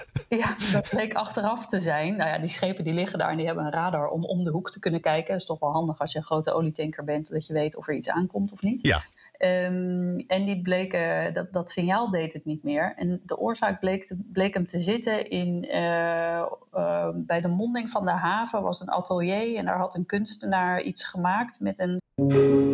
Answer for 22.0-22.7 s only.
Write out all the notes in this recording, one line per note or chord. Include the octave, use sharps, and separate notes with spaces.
C#3
G#4
C#4